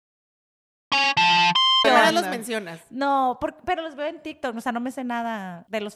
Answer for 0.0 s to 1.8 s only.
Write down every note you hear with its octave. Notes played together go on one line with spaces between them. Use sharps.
C#4 G#5
F3
C6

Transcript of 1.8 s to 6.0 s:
semanas los mencionas. No, por- pero los veo en TikTok, o sea, no me sé nada de los